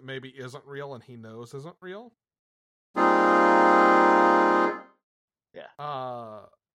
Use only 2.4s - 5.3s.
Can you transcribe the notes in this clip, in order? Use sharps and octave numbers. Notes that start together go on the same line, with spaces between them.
G3 A#3 C4 D#4 F4 G#4